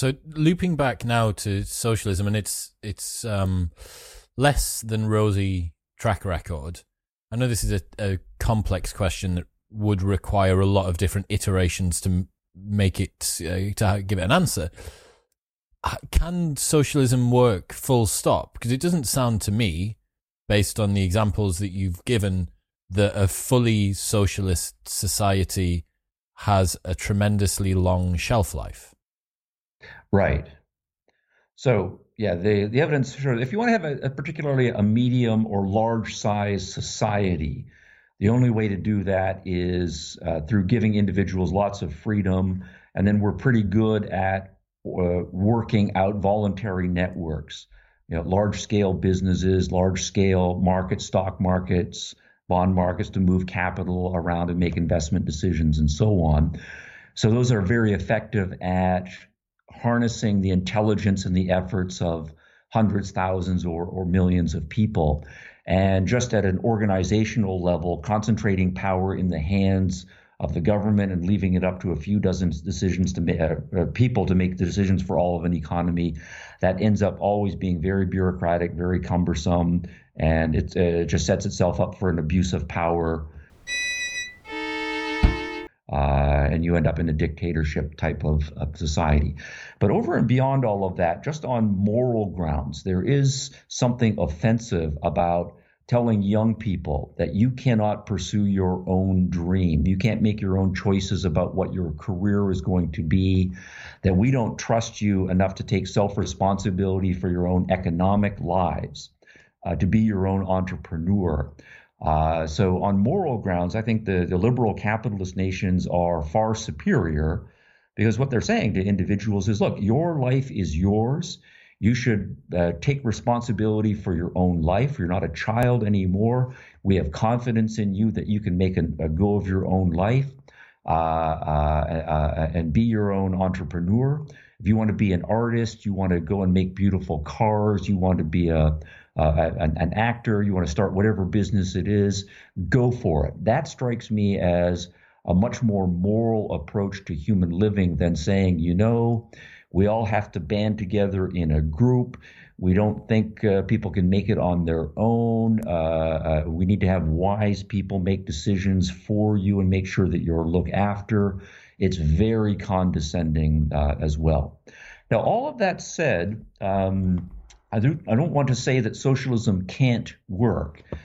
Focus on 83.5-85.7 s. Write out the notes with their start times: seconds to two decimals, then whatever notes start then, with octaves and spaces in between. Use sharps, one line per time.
83.68 B6 D#7
84.47 D#4 A4
85.23 F4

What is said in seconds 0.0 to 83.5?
So looping back now to socialism, and it's it's um, less than rosy track record? I know this is a, a complex question that would require a lot of different iterations to make it uh, to give it an answer. Can socialism work full stop? Because it doesn't sound to me, based on the examples that you've given, that a fully socialist society has a tremendously long shelf life. Right. So yeah, the, the evidence shows if you want to have a, a particularly a medium or large size society, the only way to do that is uh, through giving individuals lots of freedom, and then we're pretty good at uh, working out voluntary networks. You know, large scale businesses, large scale markets, stock markets, bond markets to move capital around and make investment decisions and so on. So those are very effective at harnessing the intelligence and the efforts of hundreds, thousands, or, or millions of people. And just at an organizational level, concentrating power in the hands of the government and leaving it up to a few dozen decisions to make, uh, uh, people to make the decisions for all of an economy, that ends up always being very bureaucratic, very cumbersome, and it uh, just sets itself up for an abuse of power